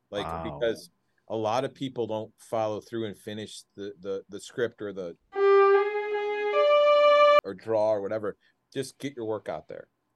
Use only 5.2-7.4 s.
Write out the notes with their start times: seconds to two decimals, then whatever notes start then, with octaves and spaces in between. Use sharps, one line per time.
5.35 G4
5.75 G#4
6.13 G#4
6.52 D5